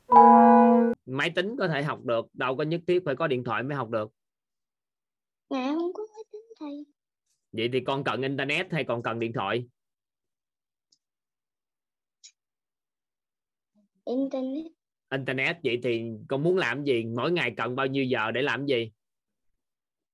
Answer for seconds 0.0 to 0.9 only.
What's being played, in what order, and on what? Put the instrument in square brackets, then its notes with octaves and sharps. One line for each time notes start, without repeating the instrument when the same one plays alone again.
[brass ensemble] A#3 B4 [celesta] G#5 B5